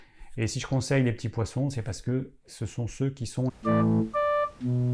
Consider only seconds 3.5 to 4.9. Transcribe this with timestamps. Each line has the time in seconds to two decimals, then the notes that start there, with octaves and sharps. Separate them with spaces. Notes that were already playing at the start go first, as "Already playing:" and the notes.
3.65 A2 E3 A3 D5
4.14 D5
4.63 B2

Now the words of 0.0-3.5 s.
Et si je conseille les petits poissons, c'est parce que ce sont ceux qui sont